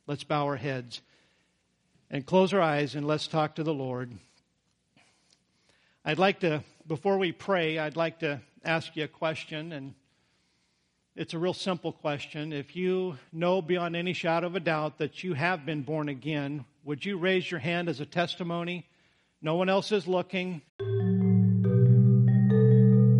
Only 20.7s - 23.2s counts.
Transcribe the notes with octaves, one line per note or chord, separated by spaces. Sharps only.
A2 G4
F#3
A2
F#3
B2 G4
G3
B2
G3
B2 A4
G3
B2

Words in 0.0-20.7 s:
Let's bow our heads and close our eyes and let's talk to the Lord. I'd like to, before we pray, I'd like to ask you a question, and it's a real simple question. If you know beyond any shadow of a doubt that you have been born again, would you raise your hand as a testimony? No one else is looking.